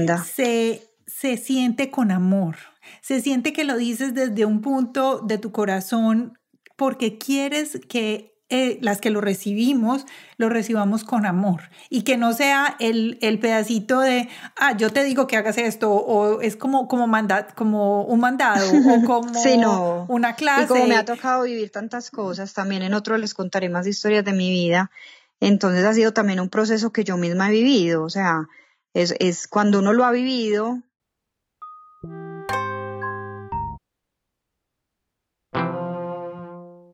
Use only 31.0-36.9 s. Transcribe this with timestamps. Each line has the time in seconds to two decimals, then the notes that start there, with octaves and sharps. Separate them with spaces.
31.62 D#6
32.03 E3 G4
32.49 G#2 C4 C5 C#6 A6 C#7
33.02 C6 G#6
33.52 G1 D2 G#2 A#5
35.55 C3 E3 F3 C4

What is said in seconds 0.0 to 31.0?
Se, se siente con amor, se siente que lo dices desde un punto de tu corazón porque quieres que eh, las que lo recibimos, lo recibamos con amor y que no sea el, el, pedacito de, ah, yo te digo que hagas esto o es como, como, como un mandado o como una clase. Y como me ha tocado vivir tantas cosas, también en otro les contaré más historias de mi vida entonces ha sido también un proceso que yo misma he vivido, o sea, es, es cuando uno lo ha vivido,